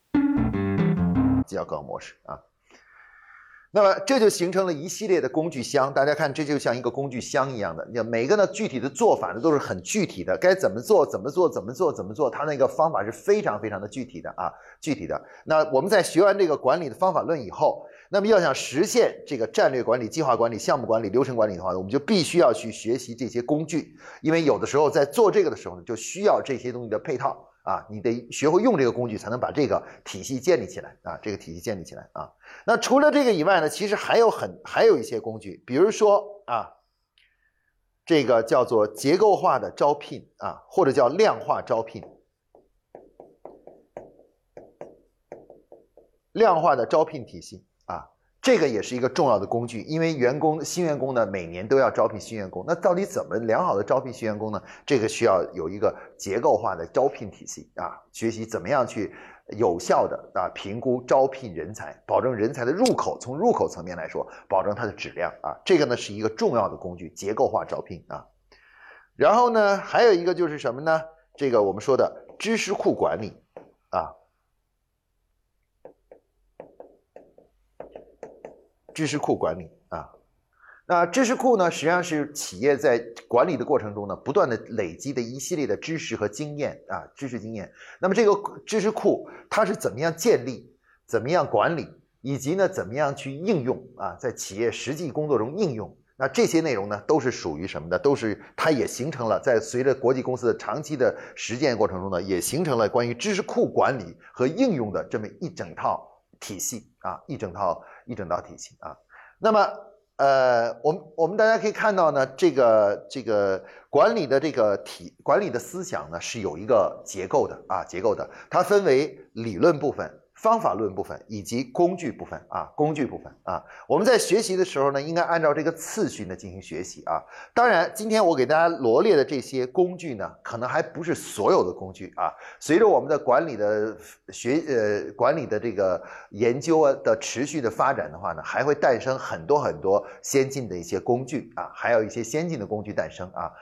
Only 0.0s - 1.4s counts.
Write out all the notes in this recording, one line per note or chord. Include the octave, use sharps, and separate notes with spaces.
C#4 D4
E1 B1 B2 A3
G2
E3 G3
F2 F3
C#2 G#2 C#3 C4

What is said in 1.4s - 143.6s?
绩效考核模式啊。那么这就形成了一系列的工具箱，大家看，这就像一个工具箱一样的，你每个呢具体的做法呢都是很具体的，该怎么做怎么做怎么做怎么做，它那个方法是非常非常的具体的啊，具体的。那我们在学完这个管理的方法论以后，那么要想实现这个战略管理、计划管理、项目管理、流程管理的话，我们就必须要去学习这些工具，因为有的时候在做这个的时候呢，就需要这些东西的配套。啊，你得学会用这个工具，才能把这个体系建立起来啊！这个体系建立起来啊。那除了这个以外呢，其实还有很还有一些工具，比如说啊，这个叫做结构化的招聘啊，或者叫量化招聘，量化的招聘体系。这个也是一个重要的工具，因为员工新员工呢，每年都要招聘新员工。那到底怎么良好的招聘新员工呢？这个需要有一个结构化的招聘体系啊，学习怎么样去有效的啊评估招聘人才，保证人才的入口。从入口层面来说，保证它的质量啊，这个呢是一个重要的工具，结构化招聘啊。然后呢，还有一个就是什么呢？这个我们说的知识库管理啊。知识库管理啊，那知识库呢，实际上是企业在管理的过程中呢，不断的累积的一系列的知识和经验啊，知识经验。那么这个知识库它是怎么样建立、怎么样管理，以及呢怎么样去应用啊，在企业实际工作中应用？那这些内容呢，都是属于什么的？都是它也形成了在随着国际公司的长期的实践过程中呢，也形成了关于知识库管理和应用的这么一整套。体系啊，一整套一整套体系啊。那么，呃，我们我们大家可以看到呢，这个这个管理的这个体管理的思想呢，是有一个结构的啊，结构的，它分为理论部分。方法论部分以及工具部分啊，工具部分啊，我们在学习的时候呢，应该按照这个次序呢进行学习啊。当然，今天我给大家罗列的这些工具呢，可能还不是所有的工具啊。随着我们的管理的学呃管理的这个研究的持续的发展的话呢，还会诞生很多很多先进的一些工具啊，还有一些先进的工具诞生啊。